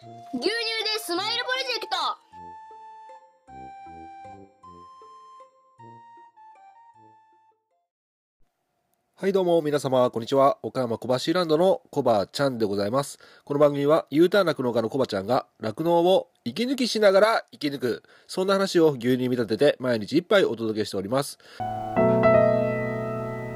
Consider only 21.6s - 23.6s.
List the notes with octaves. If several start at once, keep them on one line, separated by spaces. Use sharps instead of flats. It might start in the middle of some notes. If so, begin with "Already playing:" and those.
Already playing: A2 F#5
B2 F#3 A3 E5
E5
D#5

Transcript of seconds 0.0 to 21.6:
う。牛乳でスマイルプロジェクト。はいどうも皆様、こんにちは。岡山小橋ランドのコバちゃんでございます。この番組は U ターン酪農家のコバちゃんが酪農を息抜きしながら生き抜く。そんな話を牛乳見立てて毎日一杯お届けしております。